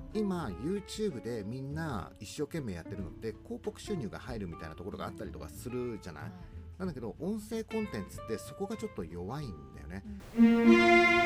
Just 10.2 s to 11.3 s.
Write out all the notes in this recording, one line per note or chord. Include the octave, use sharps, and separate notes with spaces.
A#3
F4